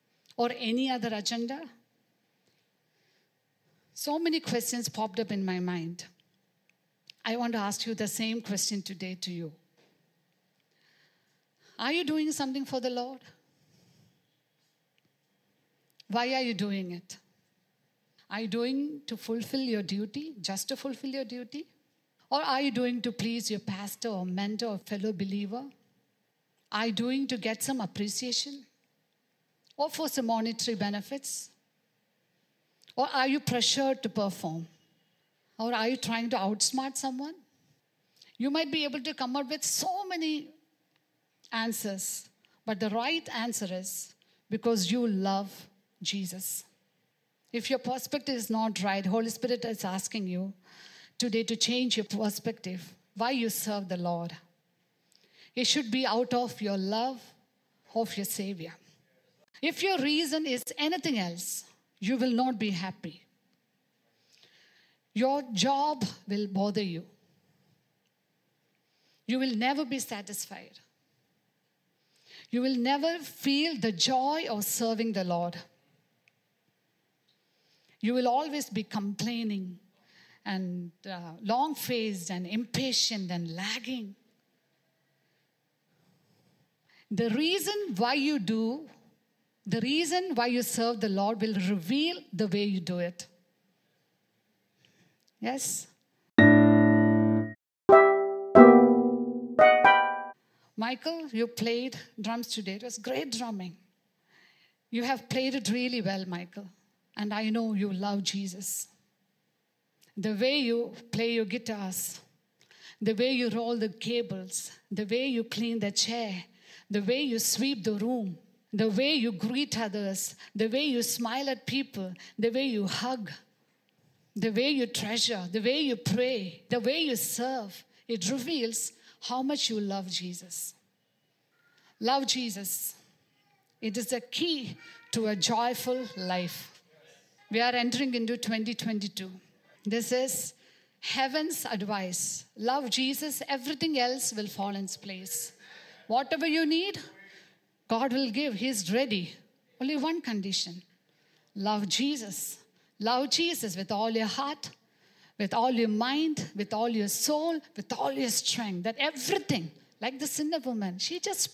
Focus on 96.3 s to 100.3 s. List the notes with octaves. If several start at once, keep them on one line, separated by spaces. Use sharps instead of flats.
A2 D4 A#6
G4 E5
A#3 B3 G4 E5
D#5 F#5
G5 B5